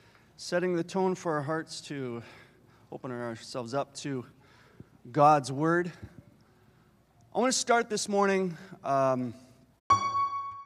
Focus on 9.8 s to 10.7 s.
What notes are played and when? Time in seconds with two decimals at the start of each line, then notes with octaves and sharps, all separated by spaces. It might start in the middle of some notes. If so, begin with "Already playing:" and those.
9.90 C#6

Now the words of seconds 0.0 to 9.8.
setting the tone for our hearts to open ourselves up to God's Word. I want to start this morning um,